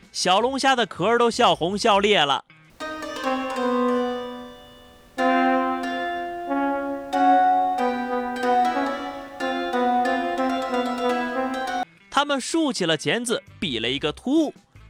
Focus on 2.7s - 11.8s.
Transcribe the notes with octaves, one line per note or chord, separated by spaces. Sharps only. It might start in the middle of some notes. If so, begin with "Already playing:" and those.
D#4 D#5
D5
C5
C4 C#5
B4
B3 C5
D5
C4 F4 F5
F4 F5
C#4
C#4 F#4 F#5
B3 G4 G5
B3
G5
B3 F#4 F#5
E4 E5
C#4
D5
C4 F4 F5
B3 F#4 F#5
C4 F4 F5
C4 E5
F5
E5
B3 F5
E5
B3 F5
E4 E5
C4
G5
F#4 F#5